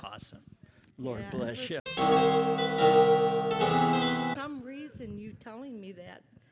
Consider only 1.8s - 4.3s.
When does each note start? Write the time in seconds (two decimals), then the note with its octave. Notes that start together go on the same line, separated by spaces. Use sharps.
1.86 C5
1.97 C2 C3 D#3 C#5
2.12 C#5
2.17 C5
2.58 B4
2.78 C2 C3 D#3 A#4
3.51 A4
3.60 E2 C3 E3 G#4
3.93 C5
4.02 B4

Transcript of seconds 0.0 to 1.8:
awesome. Lord Yeah, bless for you.